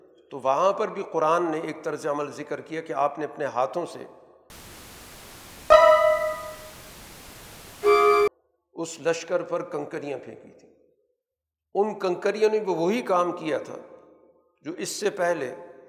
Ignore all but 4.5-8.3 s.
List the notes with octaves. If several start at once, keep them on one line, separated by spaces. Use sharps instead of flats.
D#5 E5 B5
F4 G#4 D6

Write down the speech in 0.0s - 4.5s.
تو وہاں پر بھی قرآن نے ایک طرز عمل ذکر کیا کہ آپ نے اپنے ہاتھوں سے